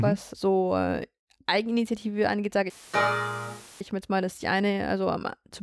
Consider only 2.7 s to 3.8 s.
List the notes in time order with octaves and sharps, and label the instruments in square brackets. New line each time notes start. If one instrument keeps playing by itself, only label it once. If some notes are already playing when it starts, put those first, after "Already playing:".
[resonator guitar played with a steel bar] A#2 G#3 G#4 D5